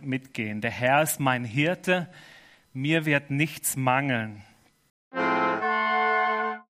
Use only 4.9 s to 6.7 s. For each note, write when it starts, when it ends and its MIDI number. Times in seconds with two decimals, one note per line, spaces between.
5.15 5.54 45
5.15 5.54 53
5.15 5.54 56
5.15 5.54 60
5.61 6.52 57
5.61 6.52 78
5.61 6.52 84